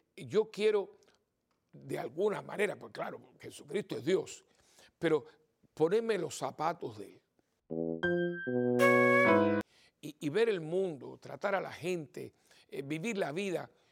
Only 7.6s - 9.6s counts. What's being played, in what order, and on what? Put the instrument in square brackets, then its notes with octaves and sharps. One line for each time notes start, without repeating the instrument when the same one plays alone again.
[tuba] E2
[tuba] F3 [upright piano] G6
[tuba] B2
[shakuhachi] C#5
[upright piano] G#2 E4 B4